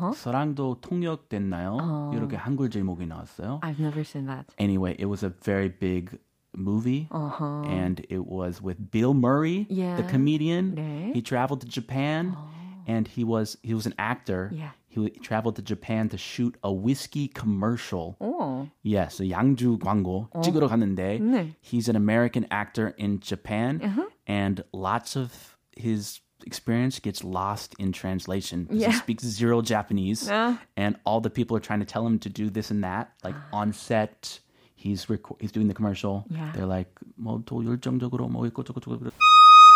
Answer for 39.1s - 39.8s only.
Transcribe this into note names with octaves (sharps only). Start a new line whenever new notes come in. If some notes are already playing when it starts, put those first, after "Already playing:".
D#6